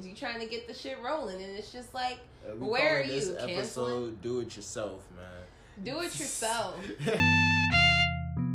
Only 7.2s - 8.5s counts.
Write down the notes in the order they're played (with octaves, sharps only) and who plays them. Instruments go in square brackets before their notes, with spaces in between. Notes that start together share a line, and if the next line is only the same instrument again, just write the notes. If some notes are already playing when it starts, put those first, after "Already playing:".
Already playing: [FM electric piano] G2 E3 B3 [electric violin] A5
[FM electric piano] E2 C3 E3 [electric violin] F5
[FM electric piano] C3 F3 B3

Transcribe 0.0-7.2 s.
You're trying to get the shit rolling, and it's just like, Uh, where are this you? Canceling? episode do it yourself, man. Do it yourself.